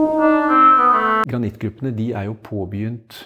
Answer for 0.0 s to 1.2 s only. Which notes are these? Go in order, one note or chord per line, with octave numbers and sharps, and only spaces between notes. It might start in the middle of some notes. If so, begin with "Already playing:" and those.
Already playing: D#4
D4
C4
B3
A3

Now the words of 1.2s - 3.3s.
granittgruppene de er jo påbegynt